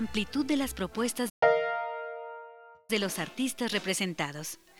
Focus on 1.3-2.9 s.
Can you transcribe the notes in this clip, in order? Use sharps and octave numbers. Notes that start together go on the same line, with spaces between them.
A#4 D#5 F5